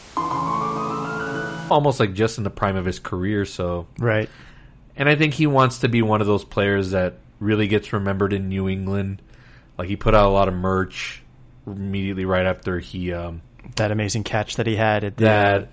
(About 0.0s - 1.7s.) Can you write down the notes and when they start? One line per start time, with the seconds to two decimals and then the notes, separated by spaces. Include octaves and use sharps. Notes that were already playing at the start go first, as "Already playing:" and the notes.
0.17 E3 C6
0.31 C#3 C6
0.46 A3 C#6
0.61 C#3 D6
0.75 E3 D#6
0.90 C#3 E6
1.05 A3 F6
1.20 C#3 F#6
1.35 E3 F#6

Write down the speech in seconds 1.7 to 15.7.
almost like just in the prime of his career. So Right. and I think he wants to be one of those players that really gets remembered in New England. Like he put out a lot of merch immediately right after he um, That amazing catch that he had at the that